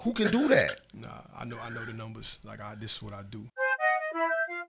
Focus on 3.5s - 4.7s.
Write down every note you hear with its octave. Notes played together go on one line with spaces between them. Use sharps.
C5 G#5 G6
D#5 F#5
D#5
E4 E5 B5
E5 G6
F4 F5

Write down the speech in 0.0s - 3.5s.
Who can do that? Nah, I know I know the numbers. Like I this is what I do.